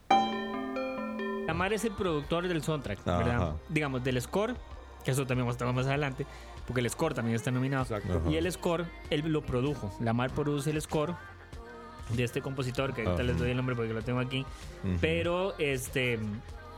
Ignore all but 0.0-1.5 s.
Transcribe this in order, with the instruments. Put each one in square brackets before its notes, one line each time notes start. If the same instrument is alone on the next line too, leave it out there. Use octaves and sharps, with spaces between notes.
[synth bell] A3 [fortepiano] G5
[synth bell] G4
C4
C5
A3
G4